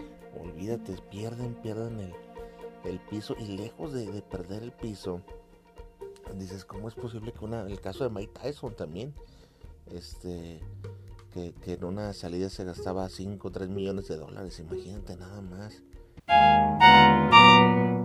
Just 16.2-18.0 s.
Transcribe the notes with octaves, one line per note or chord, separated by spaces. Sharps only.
D#2 D#3 G#3 F5 G#5
D#2 D3 G#3 B3 F4 F#5 A#5
A#2 F#3 B3 A#5 D6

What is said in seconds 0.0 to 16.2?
olvídate, pierden, pierden el, el piso, y lejos de, de perder el piso, dices, ¿cómo es posible que una, el caso de Mike Tyson también, este, que, en una salida se gastaba 5 o 3 millones de dólares, imagínate nada más.